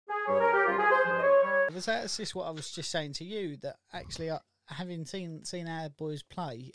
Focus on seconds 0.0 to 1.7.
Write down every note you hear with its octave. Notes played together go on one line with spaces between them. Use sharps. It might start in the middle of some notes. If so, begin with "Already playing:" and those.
G#4
G2 G3 C#5
A#4
G4
C#2 C3 G3 F4
G#4
C5
G2 F3 G#3 C5
D#5
C#5
G3 C#5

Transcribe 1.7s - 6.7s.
Was that just what I was just saying to you that actually, I, having seen seen our boys play